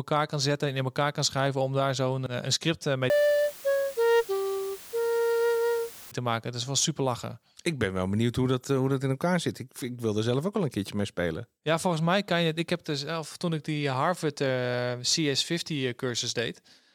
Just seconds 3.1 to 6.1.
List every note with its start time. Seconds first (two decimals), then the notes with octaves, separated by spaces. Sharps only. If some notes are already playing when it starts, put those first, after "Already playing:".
Already playing: D5
3.65 C#5
3.97 A#4
4.29 G4
4.93 A#4